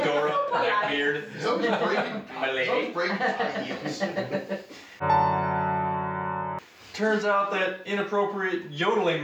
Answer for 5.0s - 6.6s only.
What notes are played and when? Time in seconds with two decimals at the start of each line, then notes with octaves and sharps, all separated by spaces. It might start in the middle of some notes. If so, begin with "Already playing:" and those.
Already playing: F#2 D3 F#3
5.10 A5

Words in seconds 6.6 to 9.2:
Turns out that inappropriate yodeling